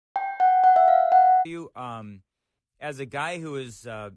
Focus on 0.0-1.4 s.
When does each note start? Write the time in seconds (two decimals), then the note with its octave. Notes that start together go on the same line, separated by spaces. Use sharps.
0.16 G5
0.40 F#5
0.64 F#5
0.76 E5
0.88 F5
1.12 F#5